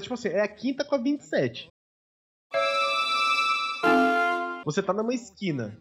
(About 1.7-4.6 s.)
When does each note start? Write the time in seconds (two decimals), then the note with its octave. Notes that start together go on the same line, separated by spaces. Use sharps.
2.54 C#5 E5 D6 E6
3.83 C4 D#4 F4 A4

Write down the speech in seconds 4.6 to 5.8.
Você tá numa esquina.